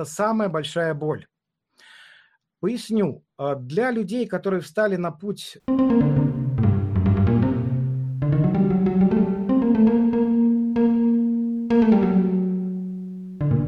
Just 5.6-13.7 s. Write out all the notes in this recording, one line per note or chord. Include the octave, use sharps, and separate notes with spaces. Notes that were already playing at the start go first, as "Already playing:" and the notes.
C4
C4
A#3
D3
C3
A2
G2
F#2
G2
G2
A#2
C3
D3
D#3
F#3
G3
F#3
F#3
G3
A3
G3
C4
A#3
A3
A#3
A#3
A#3
A#3
A3
G3
F#3
D3
A#2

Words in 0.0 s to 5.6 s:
самая большая боль. Поясню. А, для людей, которые встали на путь